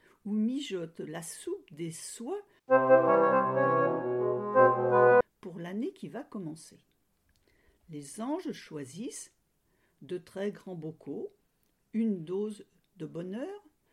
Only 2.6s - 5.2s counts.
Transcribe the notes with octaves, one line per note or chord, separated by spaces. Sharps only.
C3 C4 C5
E3 C4 C5
G3 C#4 C#5
C3 C#5
C4 C5
C3
C#4 C#5
E3
B2
B2
G#3
G#3
B2 C4 C5
B2
G#3 B3 B4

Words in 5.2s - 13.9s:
pour l'année qui va commencer. Les anges choisissent de très grands bocaux, une dose de bonheur,